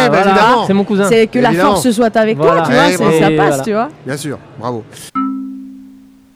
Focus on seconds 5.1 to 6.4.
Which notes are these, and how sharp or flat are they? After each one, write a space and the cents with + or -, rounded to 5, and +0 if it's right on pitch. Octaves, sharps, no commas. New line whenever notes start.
G#3 -15 C4 +25 E6 +0